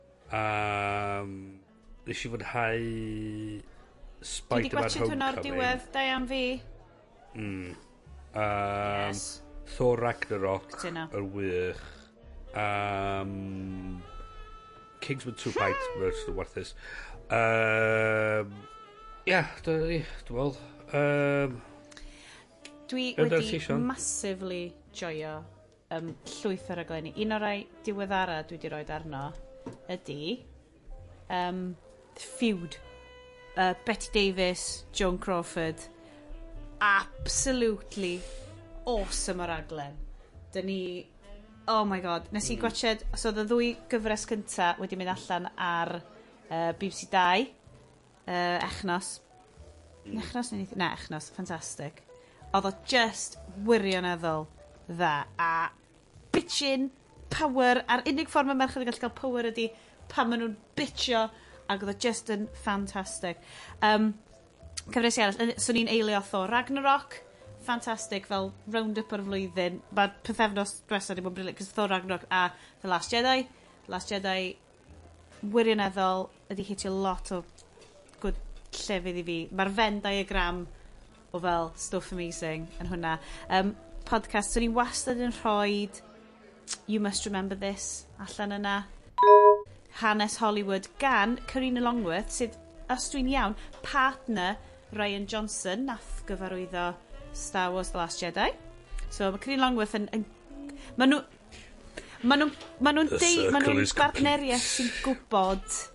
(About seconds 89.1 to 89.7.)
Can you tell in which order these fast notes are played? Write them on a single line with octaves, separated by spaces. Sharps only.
B5 G#4 D#5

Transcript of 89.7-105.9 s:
Hanes Hollywood gan Carina Longworth sydd, os dwi'n iawn, partner Ryan Johnson nath gyfarwyddo Star Wars The Last Jedi. So mae Corinne Longworth yn... yn ma nhw... Ma nhw'n ma nhw deu... Ma nhw'n bartneriaeth sy'n gwybod